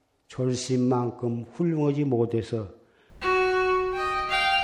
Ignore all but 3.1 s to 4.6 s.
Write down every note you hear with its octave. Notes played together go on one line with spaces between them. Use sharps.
F#4
D#5 G5
F5 G5